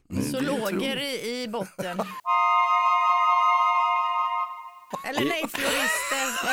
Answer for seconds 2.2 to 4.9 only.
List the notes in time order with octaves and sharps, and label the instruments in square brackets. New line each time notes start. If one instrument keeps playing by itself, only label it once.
[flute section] F5 A#5 C6 D#6